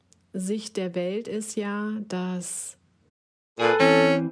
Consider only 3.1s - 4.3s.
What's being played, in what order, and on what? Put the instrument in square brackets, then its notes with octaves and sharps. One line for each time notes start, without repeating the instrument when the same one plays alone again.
[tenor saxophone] A#2 [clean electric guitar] G#4 B4 [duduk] A4
[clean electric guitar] E3 C4 [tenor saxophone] C#4